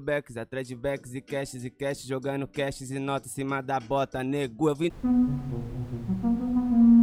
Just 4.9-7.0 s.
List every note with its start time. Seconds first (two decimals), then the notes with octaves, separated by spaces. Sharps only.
5.03 B3
5.27 C#3
5.51 A#2
5.75 B2
5.91 A#2
6.08 F#3
6.23 A#3
6.39 B3
6.55 B3
6.71 A#3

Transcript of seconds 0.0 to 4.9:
backs, atrás de backs e caches e cash, jogando caches e notas em cima da bota. Nego, eu vim